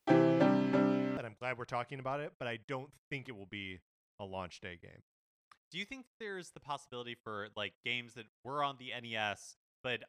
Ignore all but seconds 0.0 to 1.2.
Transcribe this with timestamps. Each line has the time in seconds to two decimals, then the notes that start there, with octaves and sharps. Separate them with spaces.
0.07 C3 E3 C4 E4 G4
0.40 C3 G3 D4 G4
0.73 C3 G3 D4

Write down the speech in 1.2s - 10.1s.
and I'm glad we're talking about it. But I don't think it will be a launch day game. Do you think there's the possibility for like games that were on the NES but